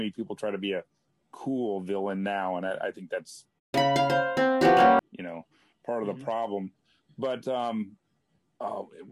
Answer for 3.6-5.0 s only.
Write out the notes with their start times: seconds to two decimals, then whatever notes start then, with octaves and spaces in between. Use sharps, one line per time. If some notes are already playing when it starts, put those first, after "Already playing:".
3.74 C#3 B5
3.96 F5
4.10 C5
4.37 C4
4.61 F3 B3 F#4 G4
4.77 G3 A#3 C#4